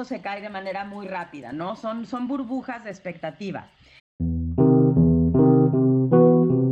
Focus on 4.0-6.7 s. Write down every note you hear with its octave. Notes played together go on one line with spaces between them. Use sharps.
E2
C3 D#3
E2
C3 D#3
C3
E3 B3 F#4 B4
C3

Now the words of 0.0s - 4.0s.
se cae de manera muy rápida, ¿no? Son, son burbujas de expectativa.